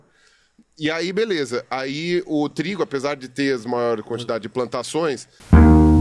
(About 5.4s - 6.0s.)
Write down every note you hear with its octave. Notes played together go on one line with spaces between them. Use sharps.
D#2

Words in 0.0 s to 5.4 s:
E aí, beleza. Aí o trigo, apesar de ter as maior quantidade de plantações...